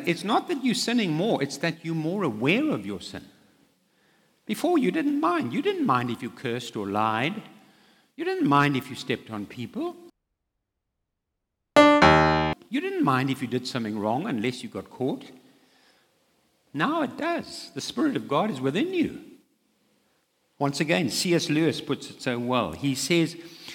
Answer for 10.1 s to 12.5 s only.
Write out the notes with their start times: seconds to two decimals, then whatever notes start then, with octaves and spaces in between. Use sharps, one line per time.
11.76 D4
12.02 D#2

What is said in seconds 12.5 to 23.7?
You didn't mind if you did something wrong unless you got caught. Now it does. The Spirit of God is within you. Once again, C.S. Lewis puts it so well. He says,